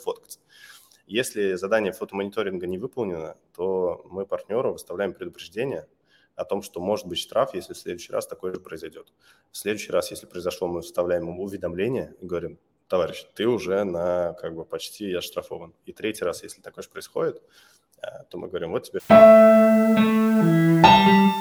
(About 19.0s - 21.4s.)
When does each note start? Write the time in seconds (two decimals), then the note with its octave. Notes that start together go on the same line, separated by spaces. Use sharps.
19.10 A3 E5
19.97 A3
20.41 E3
20.84 G3 A5
21.06 G3